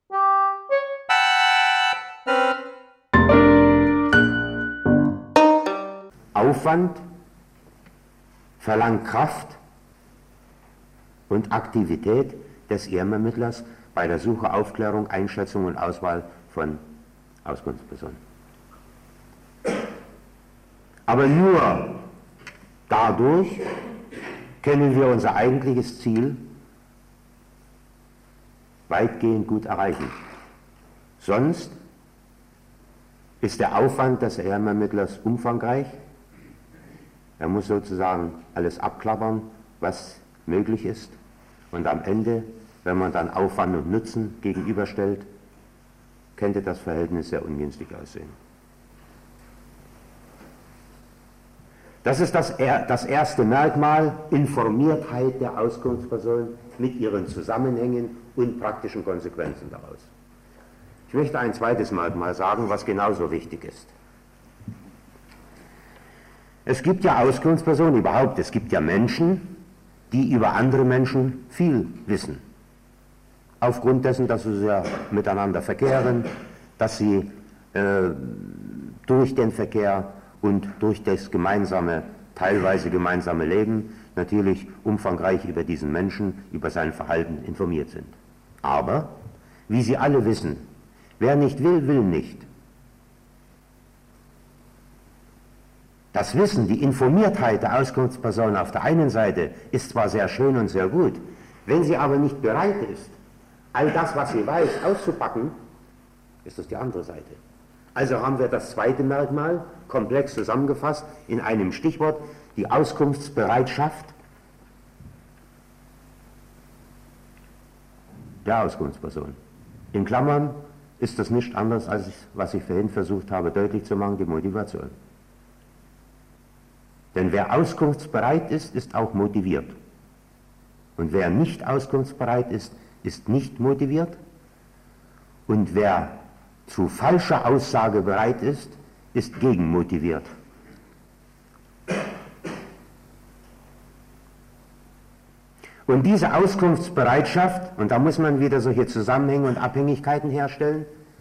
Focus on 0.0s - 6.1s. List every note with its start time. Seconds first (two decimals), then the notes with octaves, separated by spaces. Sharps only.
0.13 G4
0.71 C#5
1.09 F#5 G5 A5 B5 E6
2.27 C4 C#4 B4 F6
3.14 F1 C6 A6
3.29 D4 A#4 D5
4.13 A#1 F#6
4.86 G1
5.36 D#4
5.66 G3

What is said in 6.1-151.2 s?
Aufwand, verlangt Kraft und Aktivität des EM-Ermittlers bei der Suche, Aufklärung, Einschätzung und Auswahl von Auskunftspersonen. Aber nur dadurch können wir unser eigentliches Ziel weitgehend gut erreichen. Sonst ist der Aufwand des Ehrenermittlers umfangreich. Er muss sozusagen alles abklappern, was möglich ist. Und am Ende, wenn man dann Aufwand und Nutzen gegenüberstellt, könnte das Verhältnis sehr ungünstig aussehen. Das ist das, das erste Merkmal, Informiertheit der Auskunftsperson mit ihren Zusammenhängen und praktischen Konsequenzen daraus. Ich möchte ein zweites Merkmal sagen, was genauso wichtig ist. Es gibt ja Auskunftspersonen überhaupt, es gibt ja Menschen, die über andere Menschen viel wissen aufgrund dessen, dass sie ja miteinander verkehren, dass sie äh, durch den Verkehr und durch das gemeinsame, teilweise gemeinsame Leben natürlich umfangreich über diesen Menschen, über sein Verhalten informiert sind. Aber, wie Sie alle wissen, wer nicht will, will nicht. Das Wissen, die Informiertheit der Auskunftsperson auf der einen Seite ist zwar sehr schön und sehr gut, wenn sie aber nicht bereit ist, all das, was sie weiß, auszupacken, ist das die andere Seite. Also haben wir das zweite Merkmal, komplex zusammengefasst, in einem Stichwort, die Auskunftsbereitschaft der Auskunftsperson. In Klammern ist das nicht anders, als was ich vorhin versucht habe deutlich zu machen, die Motivation. Denn wer auskunftsbereit ist, ist auch motiviert. Und wer nicht auskunftsbereit ist, ist nicht motiviert und wer zu falscher Aussage bereit ist, ist gegenmotiviert. Und diese Auskunftsbereitschaft, und da muss man wieder solche Zusammenhänge und Abhängigkeiten herstellen,